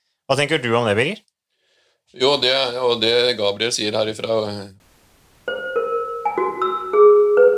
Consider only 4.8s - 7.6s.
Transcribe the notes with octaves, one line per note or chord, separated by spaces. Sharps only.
C5
A#4
G#5
F#4
E6
G#4
B4